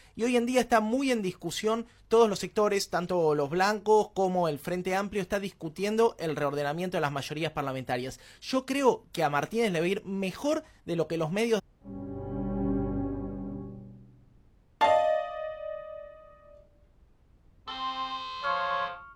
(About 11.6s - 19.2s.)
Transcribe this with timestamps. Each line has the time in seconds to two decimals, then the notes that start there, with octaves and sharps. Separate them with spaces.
11.83 G1 B2 G3 C#4
14.81 D5 D#5 F5 A5
17.68 C4 A4 C5
18.44 F3 C#5 C#6 F6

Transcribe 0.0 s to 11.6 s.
Y hoy en día está muy en discusión todos los sectores, tanto los blancos como el Frente Amplio, está discutiendo el reordenamiento de las mayorías parlamentarias. Yo creo que a Martínez le va a ir mejor de lo que los medios